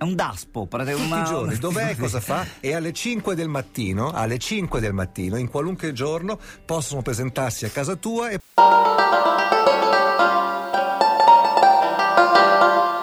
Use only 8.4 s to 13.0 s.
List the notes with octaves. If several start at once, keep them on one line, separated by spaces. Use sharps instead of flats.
G3 D4 A#4
A#4
A4
G4
G3 D4 F4
E4
G4
A4
G3 C#4 C#5
A4
G4
G3 C#4 F4
G3 C#4 G5
A5
A5
G3 C#4 A#5
A5
A5
G5
E3 G3 D4
G4
F4
E3 G3 D4 G4
F4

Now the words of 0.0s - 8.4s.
È un daspo, praticamente Tutti una- i giorni, dov'è e cosa fa? E alle 5 del mattino, alle 5 del mattino, in qualunque giorno, possono presentarsi a casa tua e